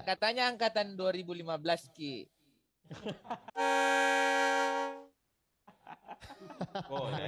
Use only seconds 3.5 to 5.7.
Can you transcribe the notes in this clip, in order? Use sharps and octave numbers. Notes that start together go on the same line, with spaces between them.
C#4 A#4 G5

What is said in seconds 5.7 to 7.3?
Oh, ya.